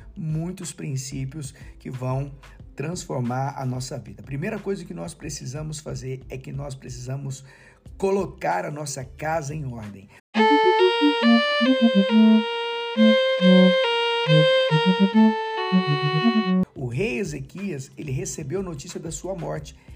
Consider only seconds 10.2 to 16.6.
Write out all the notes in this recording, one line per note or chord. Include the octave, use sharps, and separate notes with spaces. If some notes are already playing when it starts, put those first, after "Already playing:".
A3 A4
D4
F#4
F#4 A#4
D4
A#3 D5
A#3
C4 C5
A#3
G3
A3 A#4
A3 C5
F#3 C5
A#4
D#3 C5
D#3 A#4
F#3
G3
A3 A4
F#4
F#3
D3
D3
D#3
A#3
A3
F#3